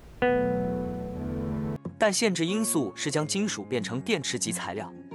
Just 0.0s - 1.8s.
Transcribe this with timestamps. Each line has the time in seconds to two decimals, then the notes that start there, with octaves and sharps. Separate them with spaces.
0.22 E2 B2 F#3 A3 B3
1.14 E2 D3 A3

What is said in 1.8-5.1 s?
但限制因素是将金属变成电池级材料。